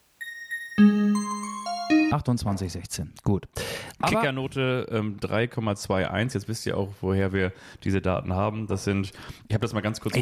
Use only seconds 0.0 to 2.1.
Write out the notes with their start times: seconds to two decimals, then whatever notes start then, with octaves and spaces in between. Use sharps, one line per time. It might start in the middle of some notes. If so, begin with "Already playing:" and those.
0.21 A#6
0.51 A#6
0.78 G#3
1.15 C6
1.31 C6
1.43 C#6
1.66 F5
1.90 D#4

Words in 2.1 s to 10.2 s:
28, 16. Gut. Kickernote ähm, 3,21. Jetzt wisst ihr auch, woher wir diese Daten haben. Das sind, ich habe das mal ganz kurz ey.